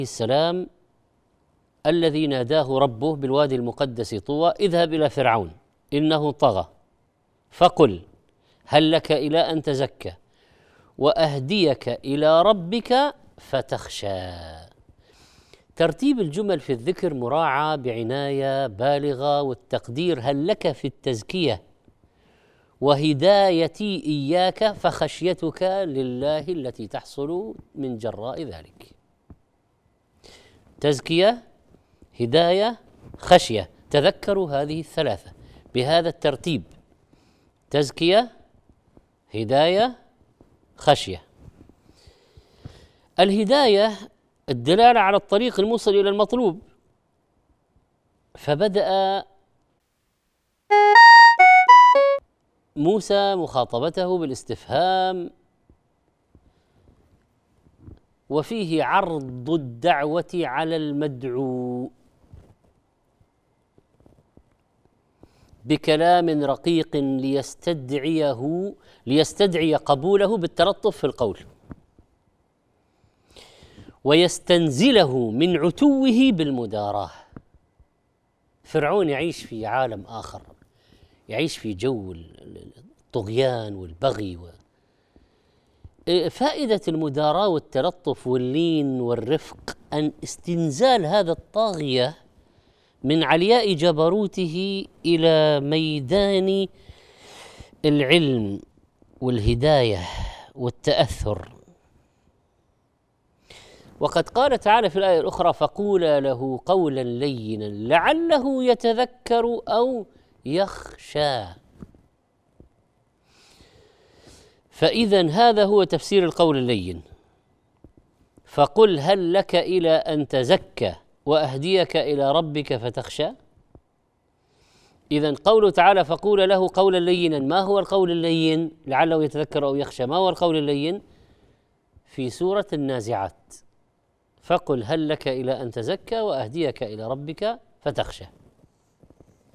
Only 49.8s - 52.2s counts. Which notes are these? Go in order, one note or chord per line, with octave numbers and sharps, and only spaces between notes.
G#4
A#5
F#5
B5
C#5